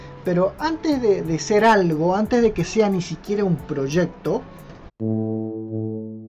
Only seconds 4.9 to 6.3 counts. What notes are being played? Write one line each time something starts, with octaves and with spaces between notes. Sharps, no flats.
A2
A2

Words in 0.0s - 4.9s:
pero antes de, de ser algo, antes de que sea ni siquiera un proyecto,